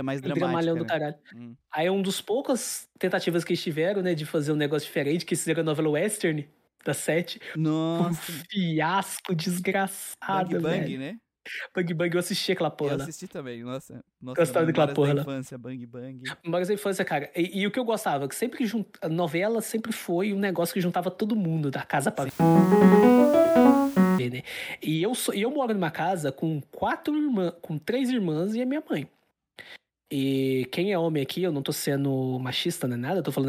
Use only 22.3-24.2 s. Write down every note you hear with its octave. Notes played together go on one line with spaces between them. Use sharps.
E3
F#3
G#3
F#3
G#3
B3
D4
E4
E4
B3
C#4
F#3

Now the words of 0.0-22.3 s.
mais dramática. Dramalhão do né? caralho. Hum. Aí é um dos poucas tentativas que eles tiveram, né, de fazer um negócio diferente, que fizeram a novela western da sete. Um Nossa, fiasco desgraçado, Bang Bang, velho. né? Bang Bang, eu assisti aquela porra eu lá. assisti também, nossa. nossa Gostava daquela memórias porra da infância, Bang Bang. Mas a infância, cara. E, e o que eu gostava, que sempre jun... a novela sempre foi um negócio que juntava todo mundo da casa pra Sim.